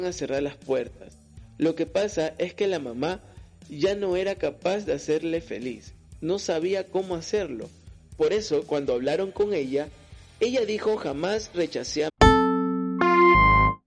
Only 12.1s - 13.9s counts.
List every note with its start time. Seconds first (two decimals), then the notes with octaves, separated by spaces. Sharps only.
12.21 F#3 C4 A4
13.01 F4 C6
13.35 G#1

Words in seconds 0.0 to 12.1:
a cerrar las puertas. Lo que pasa es que la mamá ya no era capaz de hacerle feliz. No sabía cómo hacerlo. Por eso, cuando hablaron con ella, ella dijo jamás rechacé a